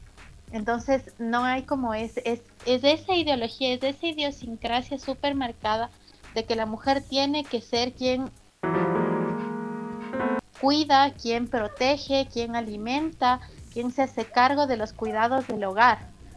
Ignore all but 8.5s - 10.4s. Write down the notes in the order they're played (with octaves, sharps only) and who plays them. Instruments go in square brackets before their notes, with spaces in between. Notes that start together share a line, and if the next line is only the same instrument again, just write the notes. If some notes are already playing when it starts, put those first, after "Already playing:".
[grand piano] E3 F#3
F3 G3
F3 G3
G#3 A#3
C4
A3 B3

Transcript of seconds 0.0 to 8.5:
Entonces, no hay como es, es, es esa ideología, es esa idiosincrasia súper marcada de que la mujer tiene que ser quien